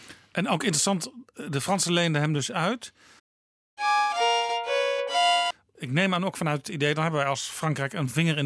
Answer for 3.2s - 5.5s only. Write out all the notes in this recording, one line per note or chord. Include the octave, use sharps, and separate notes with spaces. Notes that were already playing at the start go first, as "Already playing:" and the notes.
G#5 D6
A#4 F5
B4 C#5
F5 B5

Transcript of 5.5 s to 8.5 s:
Ik neem aan ook vanuit het idee, dan hebben wij als Frankrijk een vinger in